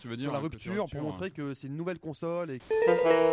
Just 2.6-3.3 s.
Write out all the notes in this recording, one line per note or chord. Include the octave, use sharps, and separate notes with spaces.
A4
A#4
F3 B4
B4
E3
A#4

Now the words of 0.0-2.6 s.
tu veux dire sur la côté rupture pour montrer que c'est une nouvelle console et